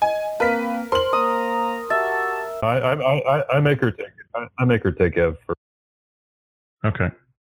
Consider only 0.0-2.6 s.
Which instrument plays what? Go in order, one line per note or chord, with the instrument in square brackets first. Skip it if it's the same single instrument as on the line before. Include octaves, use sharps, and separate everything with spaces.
[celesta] D#5 [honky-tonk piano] G#5
[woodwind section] A#3 C4 [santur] A#4 [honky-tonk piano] B4 B6 [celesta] F5
[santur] A#4 [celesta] C5 [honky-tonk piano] C6 F#7
[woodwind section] A#3 A#5 [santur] D#6
[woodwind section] F#4 G4 A5 [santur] E5 [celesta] A6